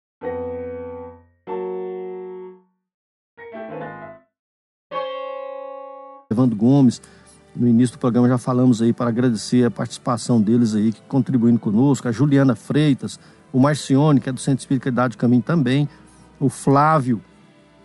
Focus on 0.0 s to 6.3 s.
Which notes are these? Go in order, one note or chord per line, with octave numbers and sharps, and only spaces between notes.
F2 B3 A#6
F#3 A#3 A5
A#4 A#6 C#7
A3 E4 G4
D#3 C4 C#4 F4 A4 B4
G#1 G#3 F4 F#6 A6
E5
C#4 C5 C#5